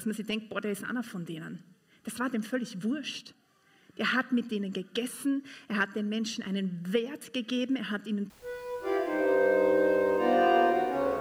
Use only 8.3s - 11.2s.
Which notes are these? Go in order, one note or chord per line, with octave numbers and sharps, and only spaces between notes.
B4
E4 F4 G4 D5 F5
G2 D#4 C5
D#2 B3 F4 C5 D5 A#5
F#4
D2 C#3 C#4 C#5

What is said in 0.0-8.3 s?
dass man sich denkt, boah, der ist einer von denen. Das war dem völlig wurscht. Er hat mit denen gegessen, er hat den Menschen einen Wert gegeben, er hat ihnen